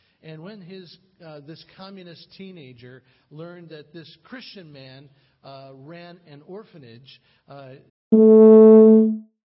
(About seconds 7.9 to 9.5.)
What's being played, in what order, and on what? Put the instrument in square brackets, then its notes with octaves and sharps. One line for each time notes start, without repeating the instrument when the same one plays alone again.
[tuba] A3